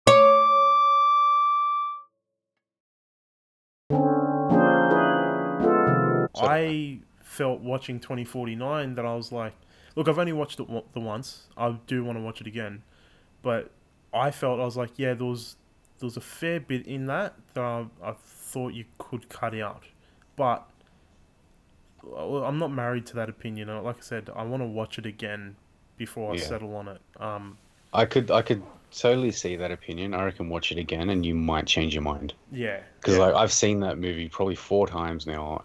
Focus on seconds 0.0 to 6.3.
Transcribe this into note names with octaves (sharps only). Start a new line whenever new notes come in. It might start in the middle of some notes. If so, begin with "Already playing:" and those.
C#5 D6
D3 C4 C#4
F3 A#3 C#4 D4 G#4 C5
E4 G#4 B4
G#3 B3 F4 A4
C3 D#3 F3